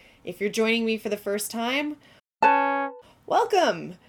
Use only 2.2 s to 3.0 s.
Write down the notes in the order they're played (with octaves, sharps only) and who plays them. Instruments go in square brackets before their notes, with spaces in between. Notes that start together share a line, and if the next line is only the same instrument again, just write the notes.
[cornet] C#4 [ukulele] B4 A5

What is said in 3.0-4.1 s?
welcome!